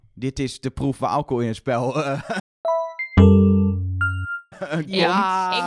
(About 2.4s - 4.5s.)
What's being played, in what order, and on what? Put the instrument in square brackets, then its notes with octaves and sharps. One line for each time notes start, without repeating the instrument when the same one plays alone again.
[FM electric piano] E5 B5
C7
[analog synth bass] F#2 [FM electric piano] G3 A4 A#4
[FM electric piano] F6